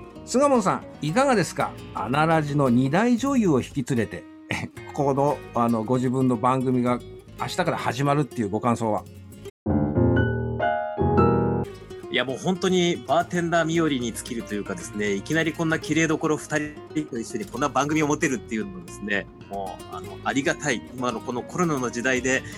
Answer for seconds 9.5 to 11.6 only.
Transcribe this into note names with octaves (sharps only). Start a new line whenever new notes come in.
G#1 D2
D#1 F2 A#2
D#1 F#6
D#5 F5 G#5 F#6
F#1 E2 F#4 G#4 G#5
E2 B2 G3 A#4 E6